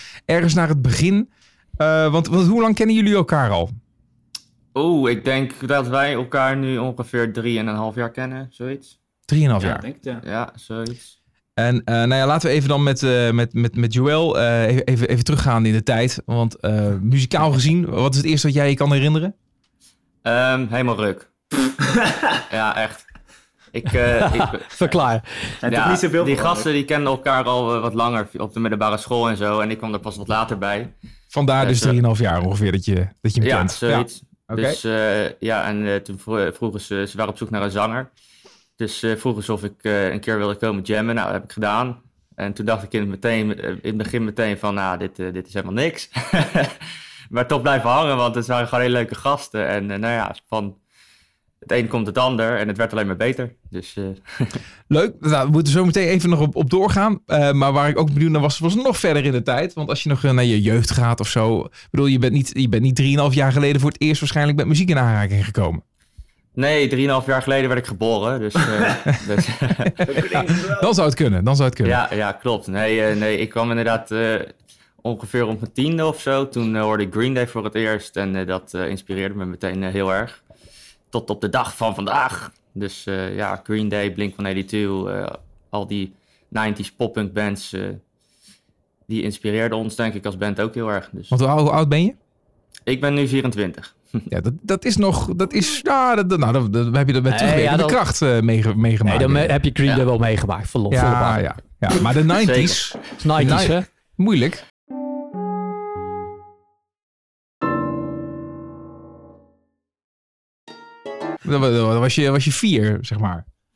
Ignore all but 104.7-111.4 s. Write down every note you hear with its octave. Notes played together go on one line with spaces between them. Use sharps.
C4 D4
F#3 G#4
F#2
F#1 E2 D4 C6 E6 A6
A#4 A#5
G#4 C#5 E5 B5
D#3 E4 F4 D5 A5 B5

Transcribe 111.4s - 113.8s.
Dan wa- dan was je, was je vier, zeg maar.